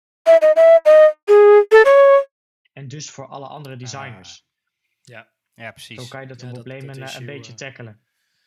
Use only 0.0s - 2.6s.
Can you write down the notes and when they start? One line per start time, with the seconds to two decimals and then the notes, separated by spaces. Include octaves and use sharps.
0.27 E5
0.42 D#5
0.56 E5
0.85 D#5
1.28 G#4
1.72 A4
1.85 C#5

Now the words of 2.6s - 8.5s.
En dus voor alle andere ah. designers. ja. ja, precies. Zo kan je dat ja, probleem een, een beetje uh, tackelen.